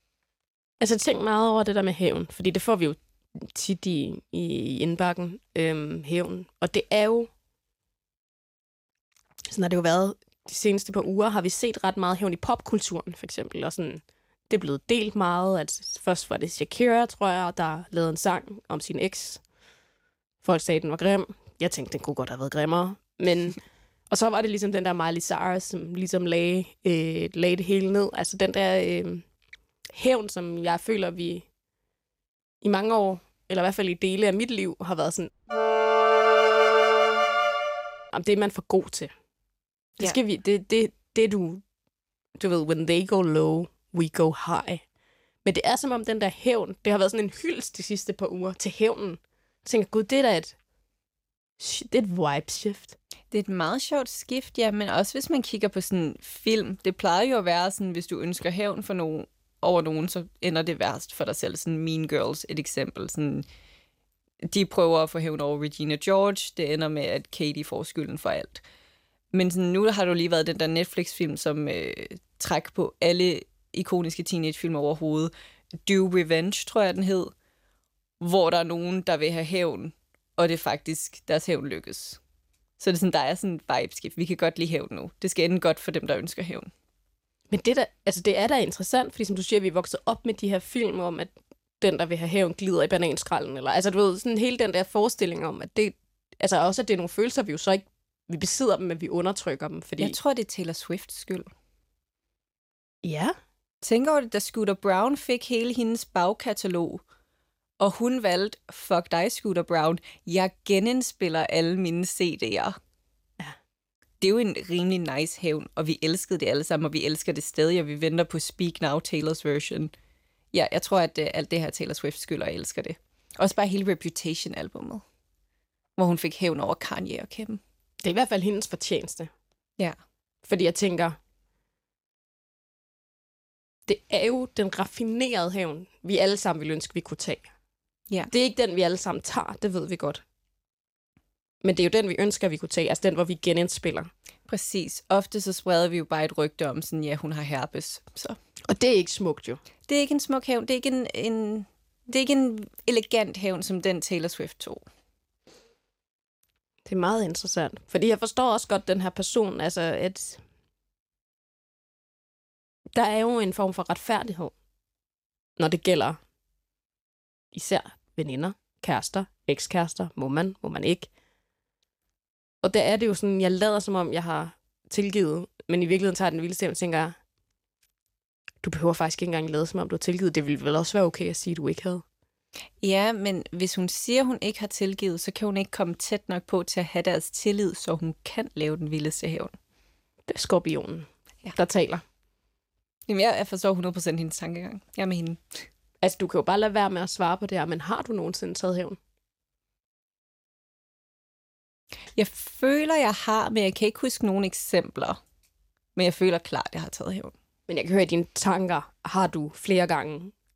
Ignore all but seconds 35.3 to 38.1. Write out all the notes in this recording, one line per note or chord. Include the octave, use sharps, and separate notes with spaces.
A3 D5 F5